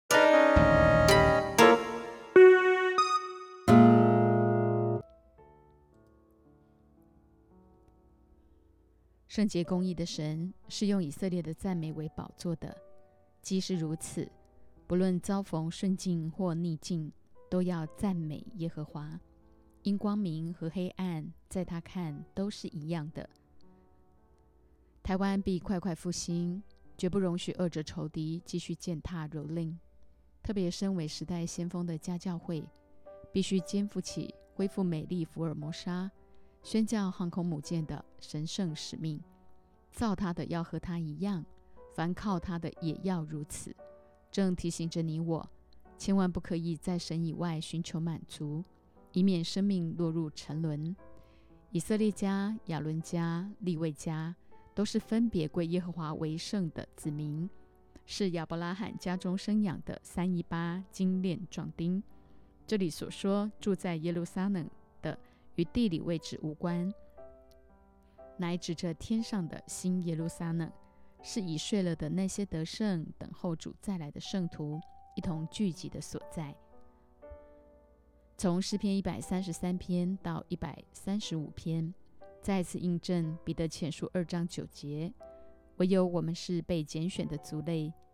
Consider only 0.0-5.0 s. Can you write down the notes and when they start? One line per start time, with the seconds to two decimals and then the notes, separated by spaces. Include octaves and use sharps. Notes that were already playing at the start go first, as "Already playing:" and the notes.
0.11 G#3 D4 D#4 B4 D5 F6
0.32 C#4 D#5
0.56 D#1 A1 D2
1.08 G3 B5
1.58 A#3 E4 F4 A4 C#5 A#5
2.36 F#4
2.98 D#6
3.68 A#2 G#3 A3